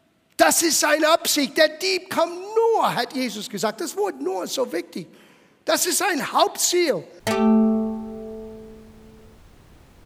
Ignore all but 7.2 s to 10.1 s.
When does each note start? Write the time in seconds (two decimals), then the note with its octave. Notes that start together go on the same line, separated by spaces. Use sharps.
7.27 A3 G4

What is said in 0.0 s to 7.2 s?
Das ist seine Absicht. Der Dieb kommt nur, hat Jesus gesagt. Das Wort nur ist so wichtig. Das ist sein Hauptziel,